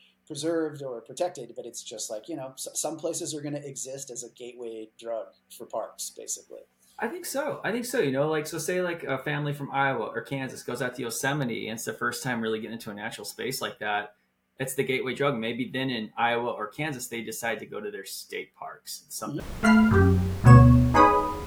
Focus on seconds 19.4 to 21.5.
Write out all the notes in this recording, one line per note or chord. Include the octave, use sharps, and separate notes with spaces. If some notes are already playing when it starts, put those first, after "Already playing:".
A3 F5 B5 F6 C7
F#2 G4
D2 B2 B3 C#5 E7
D#4 G#4 B4 C#5 B5 D#6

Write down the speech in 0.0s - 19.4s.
preserved or protected, but it's just like you know some places are going to exist as a gateway drug for parks, basically. I think so. I think so. You know, like so, say like a family from Iowa or Kansas goes out to Yosemite, and it's the first time really getting into a natural space like that it's the gateway drug. Maybe then in Iowa or Kansas, they decide to go to their state parks, something